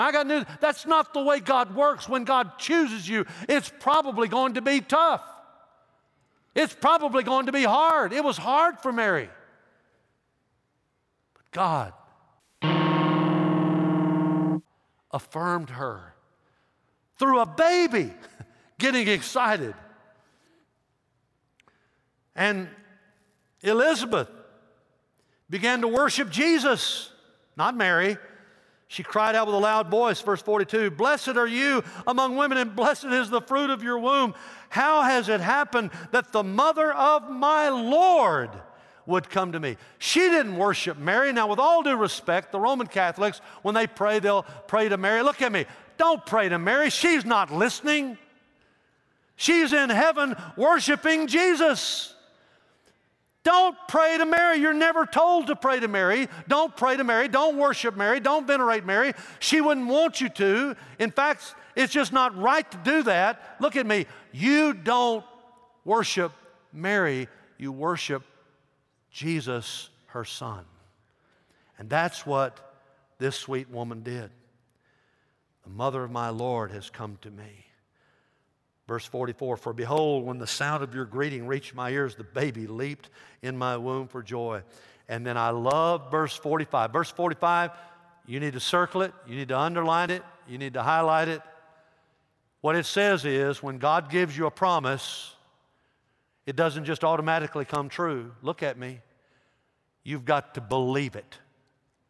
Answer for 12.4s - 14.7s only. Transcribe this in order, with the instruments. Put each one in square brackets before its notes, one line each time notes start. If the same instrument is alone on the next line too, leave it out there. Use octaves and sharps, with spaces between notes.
[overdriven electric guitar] D#3 F3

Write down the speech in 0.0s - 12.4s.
I got news. That's not the way God works. When God chooses you, it's probably going to be tough. It's probably going to be hard. It was hard for Mary. But God